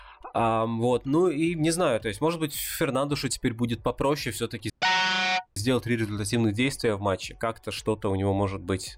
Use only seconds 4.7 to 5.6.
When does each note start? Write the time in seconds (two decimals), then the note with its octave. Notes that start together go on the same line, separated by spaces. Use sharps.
4.83 F#5 A#5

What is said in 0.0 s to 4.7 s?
А, вот, ну и не знаю, то есть, может быть, Фернандушу теперь будет попроще все-таки